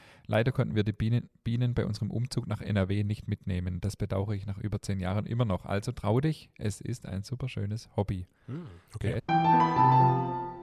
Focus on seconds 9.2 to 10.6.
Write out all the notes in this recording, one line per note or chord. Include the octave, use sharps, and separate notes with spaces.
E3 G5
A5
B3
B5
C3 A5
A5
F3